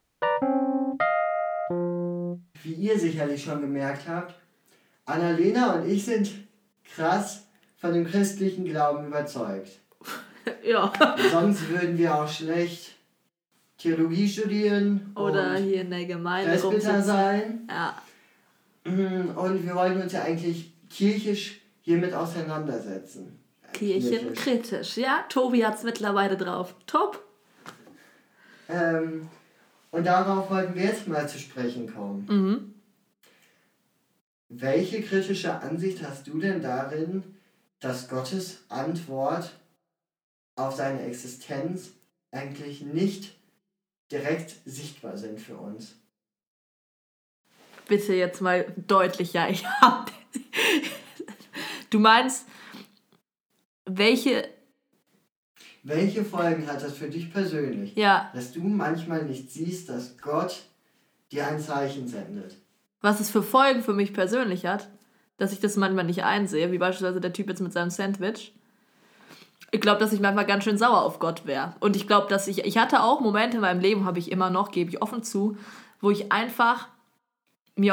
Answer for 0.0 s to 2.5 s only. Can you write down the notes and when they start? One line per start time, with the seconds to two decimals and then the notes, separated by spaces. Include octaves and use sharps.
0.22 B4 D5 A#5
0.42 C4 C#4
1.00 D#5 F5
1.70 F3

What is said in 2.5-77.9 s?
wie ihr sicherlich schon gemerkt habt, Annalena und ich sind krass von dem christlichen Glauben überzeugt. Ja. Sonst würden wir auch schlecht Theologie studieren Oder und hier in der Gemeinde Presbyter sein. Ja. Mhm, Und wir wollten uns ja eigentlich kirchisch hiermit auseinandersetzen. Kirchenkritisch. Ja, Tobi hat's mittlerweile drauf. Top. Ähm, und darauf wollten wir jetzt mal zu sprechen kommen. Mhm. Welche kritische Ansicht hast du denn darin, dass Gottes Antwort auf seine Existenz eigentlich nicht direkt sichtbar sind für uns? Bitte jetzt mal deutlicher. Ich hab. Du meinst, welche. Welche Folgen hat das für dich persönlich? Ja, Dass du manchmal nicht siehst, dass Gott dir ein Zeichen sendet. Was es für Folgen für mich persönlich hat, dass ich das manchmal nicht einsehe, wie beispielsweise der Typ jetzt mit seinem Sandwich. Ich glaube, dass ich manchmal ganz schön sauer auf Gott wäre. Und ich glaube, dass ich, ich hatte auch Momente in meinem Leben, habe ich immer noch, gebe ich offen zu, wo ich einfach mir